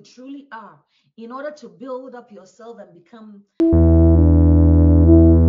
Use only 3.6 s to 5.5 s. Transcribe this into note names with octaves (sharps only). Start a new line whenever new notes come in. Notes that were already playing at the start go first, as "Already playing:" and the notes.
Already playing: E4
E2
D4
E4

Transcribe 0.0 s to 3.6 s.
truly are, in order to build up yourself and become